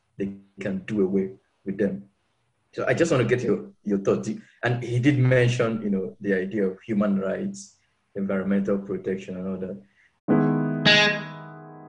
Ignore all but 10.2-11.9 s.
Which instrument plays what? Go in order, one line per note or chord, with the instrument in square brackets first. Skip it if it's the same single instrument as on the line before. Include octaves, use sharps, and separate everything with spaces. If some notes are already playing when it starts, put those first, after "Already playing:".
[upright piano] D#3 G#3 B3 E4
[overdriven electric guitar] G#3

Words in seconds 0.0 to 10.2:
they can do away with them. So I just want to get your your thoughts. And he did mention, you know, the idea of human rights, environmental protection, and all that.